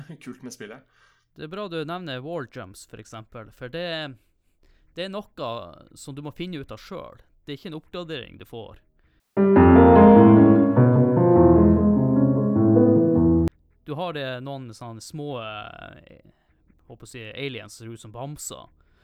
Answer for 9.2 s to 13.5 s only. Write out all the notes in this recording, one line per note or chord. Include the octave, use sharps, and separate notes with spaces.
G3
F2
A#3
G#3
A2
C#4
C#4
B2
B2
F3
E2
G#3
G#3
C3
C#4
G#3
A2
B3
E3
E2